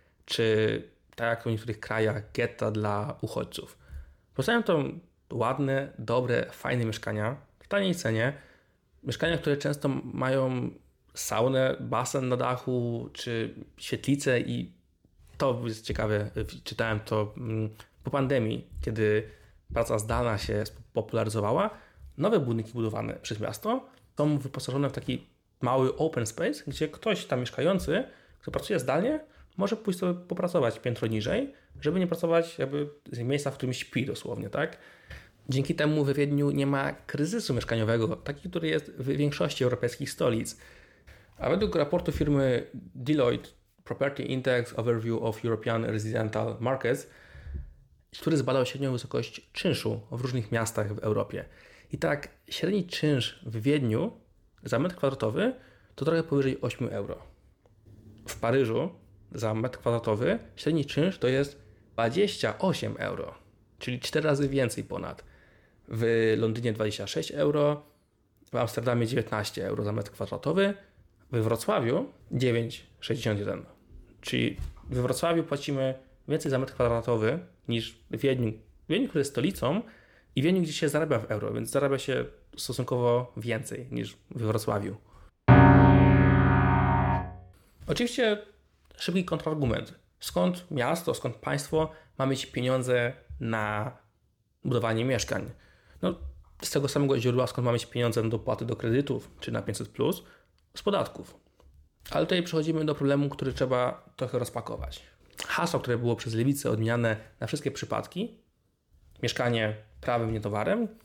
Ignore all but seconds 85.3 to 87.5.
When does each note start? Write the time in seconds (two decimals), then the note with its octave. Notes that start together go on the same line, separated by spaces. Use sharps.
85.48 C2 F#2